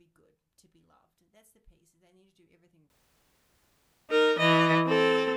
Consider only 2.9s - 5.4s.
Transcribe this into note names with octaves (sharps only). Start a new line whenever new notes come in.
D#4 A#4
E3 D#5
C4 A4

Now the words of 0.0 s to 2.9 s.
be good to be loved. That's the piece. They need to do everything